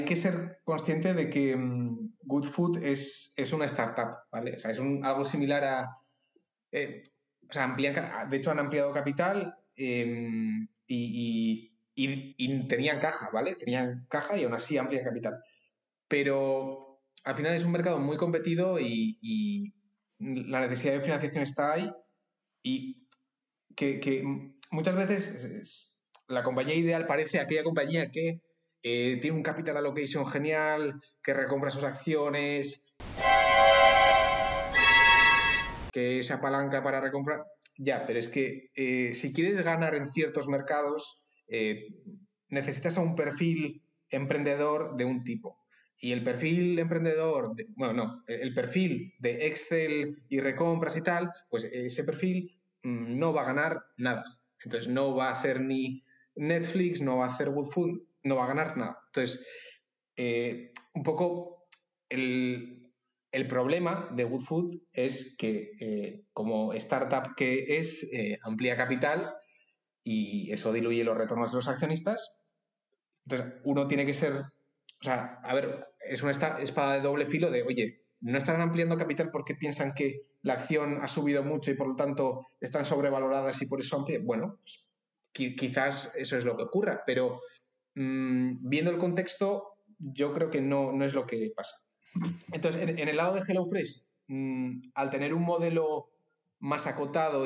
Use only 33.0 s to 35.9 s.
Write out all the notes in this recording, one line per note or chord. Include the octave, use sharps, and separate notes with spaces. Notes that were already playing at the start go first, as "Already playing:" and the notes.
C#5 E5 F#5 G5 C6
A#5 C#6 E6 G#6 B6